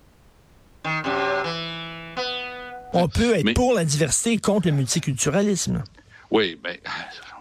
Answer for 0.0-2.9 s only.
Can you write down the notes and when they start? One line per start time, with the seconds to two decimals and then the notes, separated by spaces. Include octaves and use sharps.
0.84 D#3
1.04 F#2 C3
1.44 E3
2.17 B3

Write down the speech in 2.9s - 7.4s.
On peut être pour la diversité et contre le multiculturalisme. Oui, mais